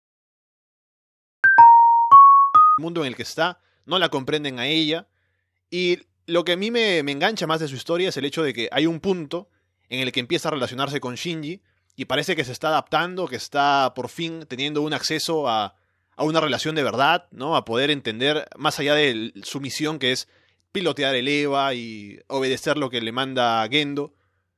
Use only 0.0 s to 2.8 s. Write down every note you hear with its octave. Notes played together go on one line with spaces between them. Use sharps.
G6
A#5
C#6
D#6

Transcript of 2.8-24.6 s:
mundo en el que está, no la comprenden a ella. Y lo que a mí me, engancha más de su historia es el hecho de que hay un punto en el que empieza a relacionarse con Shinji y parece que se está adaptando, que está por fin teniendo un acceso a, a una relación de verdad, ¿no? A poder entender, más allá de su misión que es pilotear el EVA y obedecer lo que le manda Gendo.